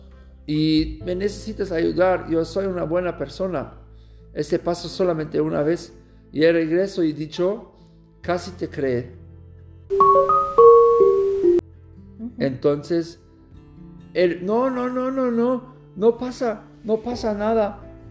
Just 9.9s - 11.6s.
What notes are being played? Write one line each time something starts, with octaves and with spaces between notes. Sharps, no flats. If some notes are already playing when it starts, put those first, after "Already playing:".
Already playing: G4
C#6
C#5
D#6
A#4 C#6
G4
F4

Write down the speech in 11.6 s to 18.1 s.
Entonces, él, no, no, no, no, no, no pasa, no pasa nada.